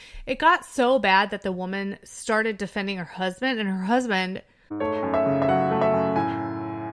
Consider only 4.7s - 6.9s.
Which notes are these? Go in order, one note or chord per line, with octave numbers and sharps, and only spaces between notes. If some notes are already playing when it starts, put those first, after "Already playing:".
Already playing: G#2
A3 C#5
F#2
E5
C#3
E5
F#3 F#5
A3
E5
F#2
A2 G#5